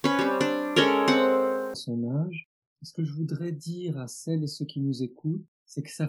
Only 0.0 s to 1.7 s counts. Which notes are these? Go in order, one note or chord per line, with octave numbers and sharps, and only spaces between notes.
C#4 B4
G3 C4
D4
G#3 C#4 A4 A#4
C4 F#5